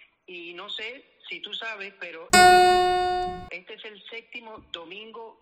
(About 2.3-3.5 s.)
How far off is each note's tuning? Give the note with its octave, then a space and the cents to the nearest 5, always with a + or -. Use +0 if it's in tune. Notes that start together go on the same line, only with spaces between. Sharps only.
F#4 -35